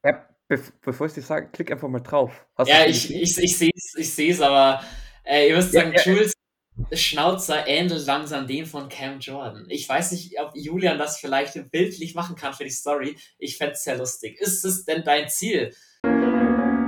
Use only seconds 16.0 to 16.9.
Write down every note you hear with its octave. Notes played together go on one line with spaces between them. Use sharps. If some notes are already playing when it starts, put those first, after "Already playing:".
E3 A#3 C#4
B3
A#3
D2 B3
A#3 C#4